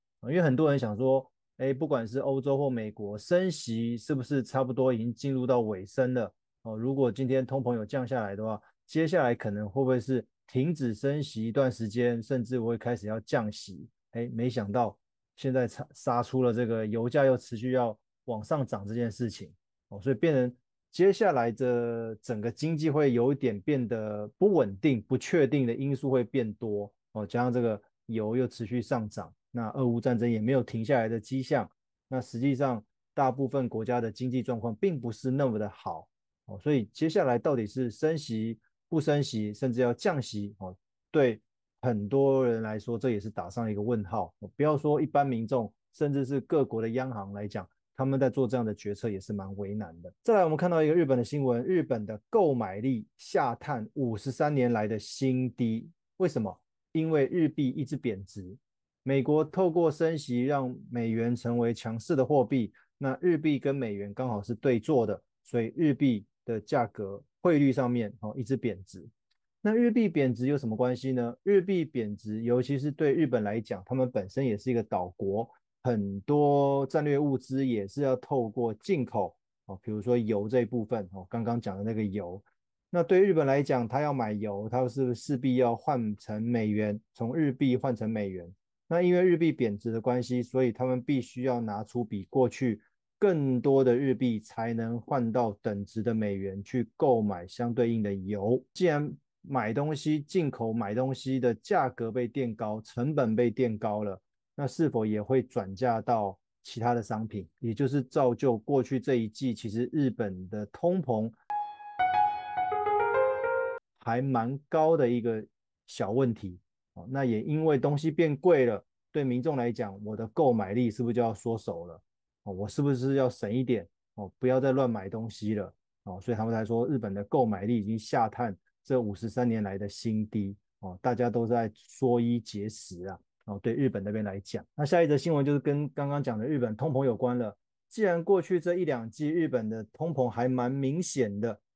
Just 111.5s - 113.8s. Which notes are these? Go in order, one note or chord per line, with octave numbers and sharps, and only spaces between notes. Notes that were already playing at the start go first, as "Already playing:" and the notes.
Already playing: G#5
F#5
G#5
F#5
G#4
G#4
A#4
C5
A#4